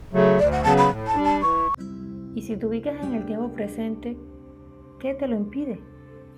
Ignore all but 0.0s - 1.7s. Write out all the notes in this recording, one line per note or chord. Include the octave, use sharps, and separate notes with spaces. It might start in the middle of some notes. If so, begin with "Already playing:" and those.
C#3 F#3 A3
D2 D5
F#5
C#3 F#3 B3 A5
B5
A2
A5
G3 D4
A5
E3 C#6